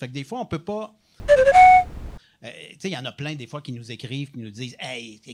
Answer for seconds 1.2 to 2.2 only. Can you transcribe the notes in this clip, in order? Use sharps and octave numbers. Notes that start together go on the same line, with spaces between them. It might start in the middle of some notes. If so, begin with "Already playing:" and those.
D5
C5
C#5
F#5